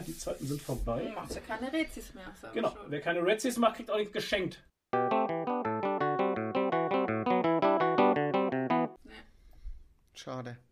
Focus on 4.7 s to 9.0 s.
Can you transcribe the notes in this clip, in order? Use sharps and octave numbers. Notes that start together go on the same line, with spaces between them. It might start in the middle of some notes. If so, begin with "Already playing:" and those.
B2 G4
A3 C4
E3
B3 D4
A2 A4
G3 D4
D3 F#4
G3 C4
A2
G3 C4
E3 F#4
G3 C4
A2
F#3 B3
E3 E4
G3 D4 E4
E3 F#4
G3 B3 D4
D3
G3 C4
C3
E3 B3